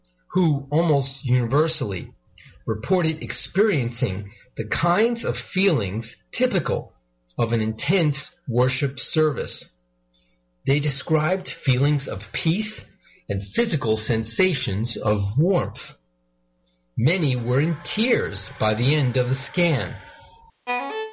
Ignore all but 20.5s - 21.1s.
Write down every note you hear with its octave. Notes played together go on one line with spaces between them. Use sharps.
B3
C#4
A4